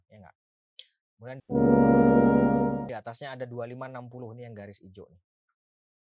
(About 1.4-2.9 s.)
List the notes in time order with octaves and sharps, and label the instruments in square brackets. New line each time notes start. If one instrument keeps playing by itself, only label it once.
[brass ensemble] C#2 A#2 G3 A#3 B3 A#4